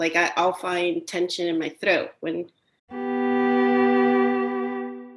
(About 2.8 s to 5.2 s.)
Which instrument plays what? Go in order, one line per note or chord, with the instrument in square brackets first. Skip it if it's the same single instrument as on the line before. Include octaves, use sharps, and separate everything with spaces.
[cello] B3 G4